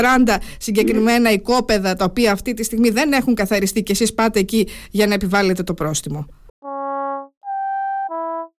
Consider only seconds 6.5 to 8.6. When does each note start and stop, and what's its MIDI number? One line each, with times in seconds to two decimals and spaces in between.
6.65 7.23 61
7.46 8.09 79
8.10 8.42 64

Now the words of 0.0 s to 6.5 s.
40 συγκεκριμένα οικόπεδα τα οποία αυτή τη στιγμή δεν έχουν καθαριστεί και εσείς πάτε εκεί για να επιβάλλετε το πρόστιμο;